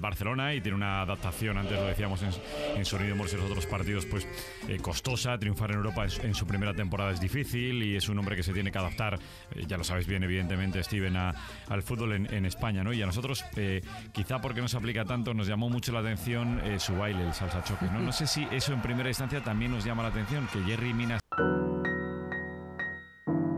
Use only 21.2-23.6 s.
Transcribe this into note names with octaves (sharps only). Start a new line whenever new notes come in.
E6
E2 D3 F#3 B3 F#6
A#6
A#6
A#6
G1 G2 E3